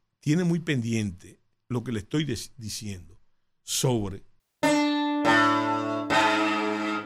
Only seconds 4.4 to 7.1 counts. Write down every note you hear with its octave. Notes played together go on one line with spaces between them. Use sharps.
D4
A2
G#2